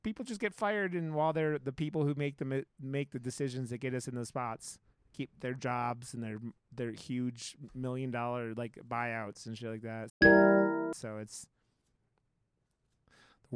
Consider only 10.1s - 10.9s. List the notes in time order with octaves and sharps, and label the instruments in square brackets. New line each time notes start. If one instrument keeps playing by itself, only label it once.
[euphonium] G3 [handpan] E4 A#4 [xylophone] G#6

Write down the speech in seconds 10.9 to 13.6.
So it's the